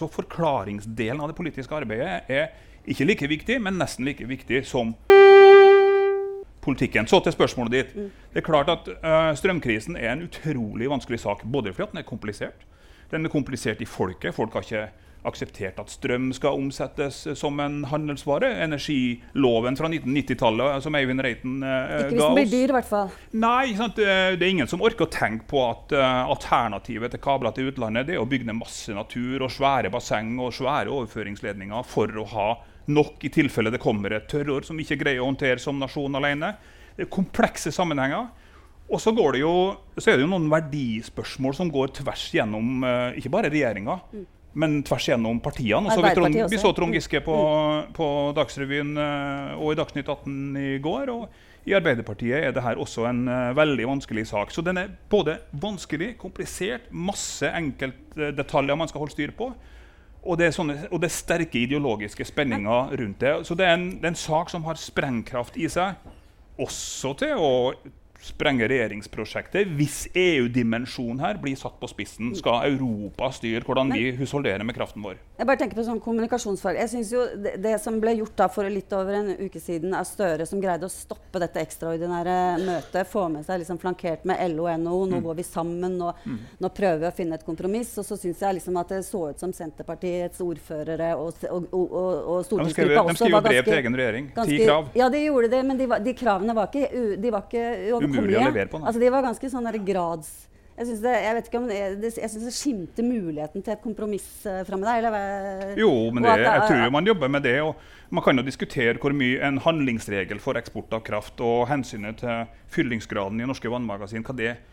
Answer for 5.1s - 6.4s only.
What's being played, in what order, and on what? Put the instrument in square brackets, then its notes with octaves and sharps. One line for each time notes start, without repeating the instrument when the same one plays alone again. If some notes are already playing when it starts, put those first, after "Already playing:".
Already playing: [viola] G4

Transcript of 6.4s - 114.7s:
politikken. Så til spørsmålet ditt. Det er klart at uh, Strømkrisen er en utrolig vanskelig sak. Både fordi den er komplisert. Den er komplisert i folket. Folk har ikke akseptert at strøm skal omsettes som en handelsvare. Energiloven fra 1990-tallet som Eivind Reiten uh, Ikke hvis den blir dyr, i hvert fall. Nei, det er ingen som orker å tenke på at uh, alternativet til kabler til utlandet det er å bygge ned masse natur og svære basseng og svære overføringsledninger for å ha nok i tilfelle det kommer et tørrår som vi ikke greier å håndtere som nasjon alene. Det er komplekse sammenhenger. Og så, det jo, så er det jo noen verdispørsmål som går tvers gjennom uh, ikke bare regjeringa, mm. Men tvers gjennom partiene. Så vi, Trond, vi, så Trond Giske på, mm. på Dagsrevyen uh, og i Dagsnytt 18 i går. og i Arbeiderpartiet er dette også en uh, veldig vanskelig sak. Så den er både vanskelig, komplisert, masse enkeltdetaljer man skal holde styr på. Og det, sånne, og det, er sterke ideologiske spenninger rundt det. Så det er, en, det er en sak som har sprengkraft i seg, også til å sprenge regjeringsprosjektet. Hvis EU-dimensjonen her blir satt på spissen, skal Europa styre hvordan vi husholderer med kraften vår? Jeg bare tenker på sånn kommunikasjonsfag. Jeg synes jo det, det, som ble gjort da for litt over en uke siden av Støre, som greide å stoppe dette ekstraordinære møtet, få med seg liksom flankert med LO og NHO, nå mm. går vi sammen, nå, mm. nå, prøver vi å finne et kompromiss. Og så syns jeg liksom at det så ut som Senterpartiets ordførere og, og, og, og stortingsgruppa også De skriver brev til egen regjering. Ti krav. Ja, de gjorde det, men de, de kravene var ikke, de var ikke Umulig å levere på. Altså, de var ganske sånn grads jeg syns det, jeg ikke jeg synes det skimter muligheten til et kompromiss uh, framme der. Eller, jo, men det, jeg tror man jobber med det. og Man kan jo diskutere hvor mye en handlingsregel for eksport av kraft og hensynet til fyllingsgraden i norske vannmagasin hva det,